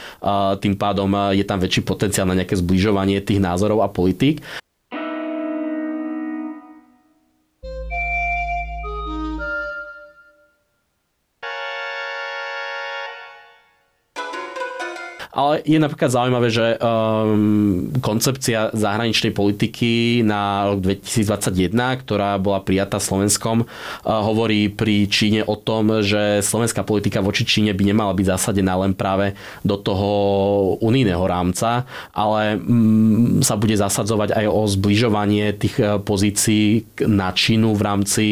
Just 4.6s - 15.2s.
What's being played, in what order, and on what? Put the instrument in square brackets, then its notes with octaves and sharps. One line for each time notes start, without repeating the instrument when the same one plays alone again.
[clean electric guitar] B3 D4 D#4 E5
[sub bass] A1 [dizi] C5
[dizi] F5 [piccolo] D7
[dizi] G#4 [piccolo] D#6
[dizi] D#4
[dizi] D5 [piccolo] F6
[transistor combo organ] A#4 C#5 F5 F#5 G#5 A5
[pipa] D4 G#4 B4 E5
D3 F#3 F4
B4 C5
F4 D#5 F#5
F5